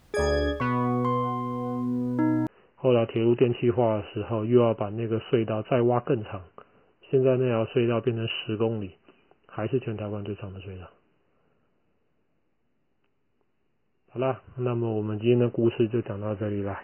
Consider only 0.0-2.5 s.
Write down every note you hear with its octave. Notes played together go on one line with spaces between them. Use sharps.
D2 G#4 D5 G#6
B2 B3 C#6
C6
D#4